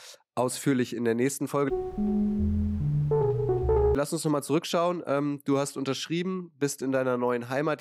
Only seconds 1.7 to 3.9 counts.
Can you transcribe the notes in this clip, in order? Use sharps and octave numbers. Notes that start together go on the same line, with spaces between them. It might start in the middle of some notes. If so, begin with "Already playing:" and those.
Already playing: F#4
G#3
E2
D3
A4
B2 G#4
F#4
C#2
A4
G#4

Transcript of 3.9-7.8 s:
Lass uns noch mal zurückschauen. Ähm, du hast unterschrieben, bist in deiner neuen Heimat.